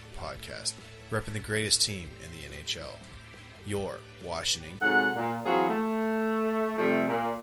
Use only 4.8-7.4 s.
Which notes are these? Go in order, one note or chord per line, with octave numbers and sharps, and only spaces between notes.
G#2 C3 F#3 A4 F#5
A#2
E3 F#3 C4 F4 F#4 G#4
A3
C3 F3 G3 A3
A#2